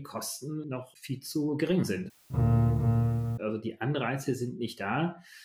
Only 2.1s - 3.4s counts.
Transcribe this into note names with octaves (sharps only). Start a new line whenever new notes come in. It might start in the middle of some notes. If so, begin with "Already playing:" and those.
D2 A#2
A#2